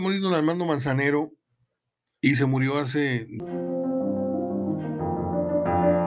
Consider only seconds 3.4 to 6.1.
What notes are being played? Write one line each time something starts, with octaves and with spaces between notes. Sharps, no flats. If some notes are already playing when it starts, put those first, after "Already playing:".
Already playing: F3
C4
C4
C4
G2
C4
F4
G2
D#3
A#3
F2
F2
D4
D4
F2
D4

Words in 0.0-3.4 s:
morir don Armando Manzanero y se murió hace,